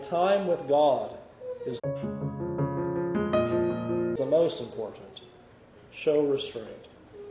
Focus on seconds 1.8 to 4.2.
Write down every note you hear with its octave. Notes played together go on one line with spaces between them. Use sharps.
C#3 C#5
G#3
C#3
F3
C#3
F3
F3
G#3
A#2 D#5
F3
A#2
F3